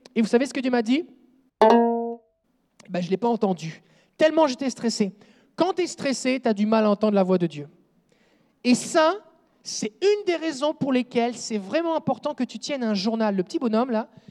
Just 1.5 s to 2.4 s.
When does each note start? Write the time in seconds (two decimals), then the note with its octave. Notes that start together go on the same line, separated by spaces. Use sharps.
1.61 A3
1.70 A#3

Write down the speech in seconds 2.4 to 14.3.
Ben, je ne l'ai pas entendu. Tellement j'étais stressé. Quand tu es stressé, tu as du mal à entendre la voix de Dieu. Et ça, c'est une des raisons pour lesquelles c'est vraiment important que tu tiennes un journal. Le petit bonhomme, là,